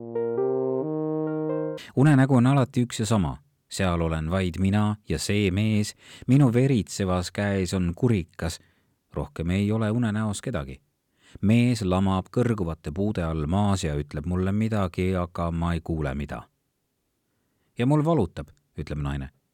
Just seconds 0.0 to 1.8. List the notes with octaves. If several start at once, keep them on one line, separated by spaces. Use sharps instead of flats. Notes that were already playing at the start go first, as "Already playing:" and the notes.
Already playing: A#2
A#4
C3 G4
D#3
A#4
C5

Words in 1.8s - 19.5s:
unenägu on alati üks ja sama. seal olen vaid mina ja see mees, minu veritsevas käes on kurikas. rohkem ei ole unenäos kedagi mees lamab kõrguvate puude all maas ja ütleb mulle midagi, aga ma ei kuule, mida. ja mul valutab, ütleb naine.